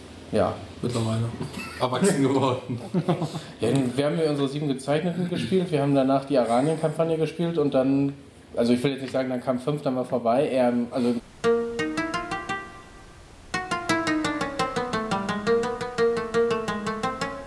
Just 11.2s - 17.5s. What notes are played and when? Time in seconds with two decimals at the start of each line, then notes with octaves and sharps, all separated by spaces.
11.44 A#3
11.79 D#4
11.97 E4
12.14 F4
12.31 G4
12.49 G4
13.54 F#4
13.71 F4
13.89 E4
14.07 D#4
14.24 D4
14.41 C#4
14.59 C4
14.76 B3
14.93 A3
15.11 G3
15.29 G#3
15.47 A#3
15.63 B3
15.81 B3
15.98 A#3
16.17 A3
16.34 A#3
16.51 A3
16.68 G#3
16.86 A3
17.03 C4
17.21 C#4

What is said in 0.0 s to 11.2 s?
Ja, mittlerweile. Erwachsen geworden. Ja, wir haben ja unsere sieben gezeichneten gespielt, wir haben danach die Aranien-Kampagne gespielt und dann, also ich will jetzt nicht sagen, dann kam fünf dann mal vorbei, eher, also im